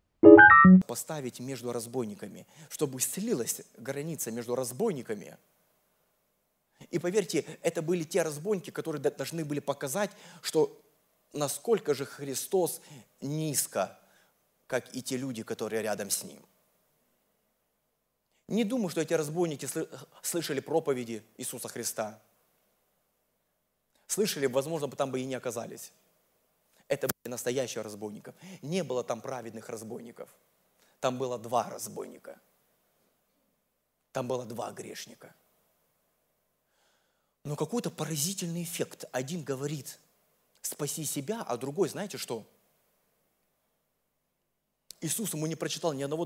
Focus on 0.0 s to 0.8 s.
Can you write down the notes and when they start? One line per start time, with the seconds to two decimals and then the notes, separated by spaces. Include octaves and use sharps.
0.23 D#4 E4 G#4 D5
0.38 G#5 F#6 G6
0.50 D6 E6 A#6
0.65 F#3